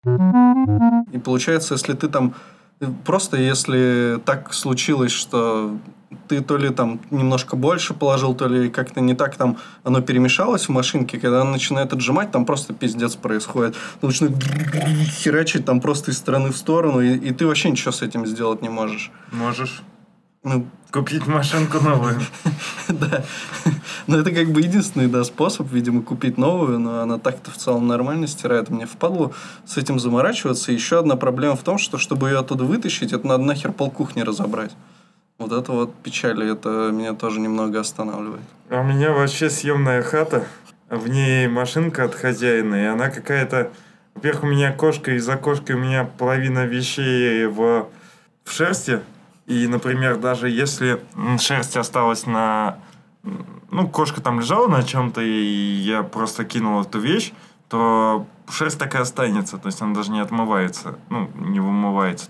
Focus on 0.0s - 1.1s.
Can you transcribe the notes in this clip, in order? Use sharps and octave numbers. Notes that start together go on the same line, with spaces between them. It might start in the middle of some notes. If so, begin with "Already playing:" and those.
B2
F#3
B3
C4
G#2
A#3
A#3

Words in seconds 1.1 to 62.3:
И получается, если ты там просто если так случилось, что ты то ли там немножко больше положил, то ли как-то не так там оно перемешалось в машинке, когда она начинает отжимать, там просто пиздец происходит. Ты начинает херачить там просто из стороны в сторону, и, и ты вообще ничего с этим сделать не можешь. Можешь Ну, купить машинку новую. да. Но это как бы единственный, да, способ, видимо, купить новую, но она так-то в целом нормально стирает. Мне впадло с этим заморачиваться. Еще одна проблема в том, что чтобы ее оттуда вытащить, это надо нахер полкухни разобрать. Вот это вот печаль, это меня тоже немного останавливает. А у меня вообще съемная хата. В ней машинка от хозяина, и она какая-то... Во-первых, у меня кошка, и за кошкой у меня половина вещей в, в шерсти. И, например, даже если шерсть осталась на... Ну, кошка там лежала на чем-то, и я просто кинул эту вещь, то шерсть такая останется, то есть она даже не отмывается, ну, не вымывается.